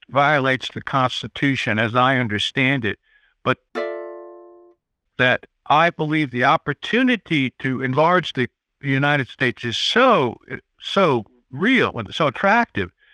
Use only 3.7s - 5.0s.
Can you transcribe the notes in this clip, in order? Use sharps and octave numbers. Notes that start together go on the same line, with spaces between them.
F4 A4 D5 E5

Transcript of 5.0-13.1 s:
that I believe the opportunity to enlarge the United States is so so real and so attractive